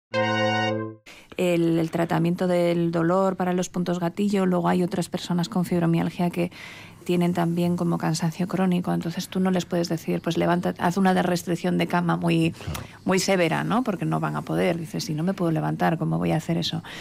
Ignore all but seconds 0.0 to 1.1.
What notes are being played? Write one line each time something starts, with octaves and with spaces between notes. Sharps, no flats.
A2 C5 F#5 A#5